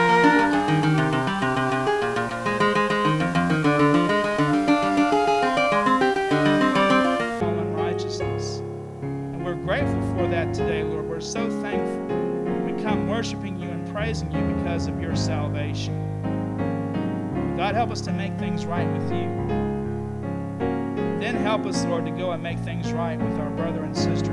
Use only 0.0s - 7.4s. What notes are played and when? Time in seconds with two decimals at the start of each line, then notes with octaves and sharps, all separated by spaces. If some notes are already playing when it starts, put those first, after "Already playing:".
Already playing: F3 A#4
0.09 A#3
0.24 D4
0.39 G2
0.53 G2 G#4
0.68 D#3
0.83 D#3
0.97 C3 G4
1.13 C3
1.27 G3
1.42 C3
1.56 C3
1.71 C3
1.87 G#4
2.02 A#2
2.16 A#2
2.30 A#2 C5
2.46 G#3
2.60 G#3
2.75 G#3
2.90 G#3
3.05 D#3
3.20 F2
3.35 F2
3.50 D#3
3.64 D3 D5
3.79 D3
3.94 F3
4.08 G#3 D#5
4.24 G#3
4.38 D3
4.53 G3 F5
4.68 D4
4.82 G3
4.97 D4
5.12 G#4
5.27 G#4
5.42 C4
5.57 D5
5.72 G#3
5.86 C4
6.01 G4
6.16 G4
6.31 D3 D#5
6.45 G3
6.61 C4
6.75 G3 D5
6.90 C4
7.04 F4
7.20 A#3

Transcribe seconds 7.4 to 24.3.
all unrighteousness. And we're grateful for that today, Lord. We're so thankful. We come worshiping you and praising you because of your salvation. God, help us to make things right with you. Then help us, Lord, to go and make things right with our brother and sister